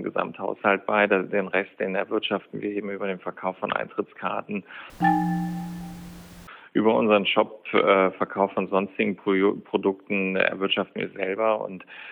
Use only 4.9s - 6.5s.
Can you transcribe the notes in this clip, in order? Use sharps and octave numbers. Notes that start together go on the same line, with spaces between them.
F3 D#4 G5 G#5 A6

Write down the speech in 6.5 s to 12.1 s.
über unseren Shop äh, Verkauf von sonstigen Pro Produkten erwirtschaften wir selber und